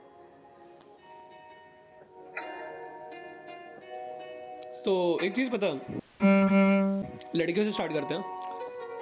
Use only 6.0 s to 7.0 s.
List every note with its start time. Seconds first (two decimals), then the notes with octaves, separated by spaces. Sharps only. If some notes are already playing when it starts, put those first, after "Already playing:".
6.21 G3
6.50 G3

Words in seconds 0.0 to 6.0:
तो एक चीज़ पता,